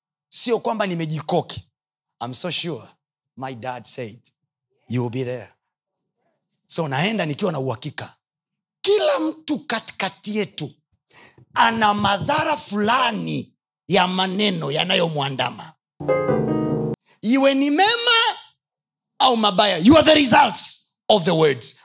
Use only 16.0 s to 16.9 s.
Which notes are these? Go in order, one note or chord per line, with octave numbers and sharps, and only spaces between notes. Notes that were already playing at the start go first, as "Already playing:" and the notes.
Already playing: F2 D3
G#4 C5
D2 C3 D#3 G4 B4
D#4
D2 C3 D#3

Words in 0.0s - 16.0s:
sio kwamba nimejikoki. I'm so sure my dad said you will be there. So naenda nikiwa na uhakika. Kila mtu katikati yetu ana madhara fulani ya maneno yanayomwandama.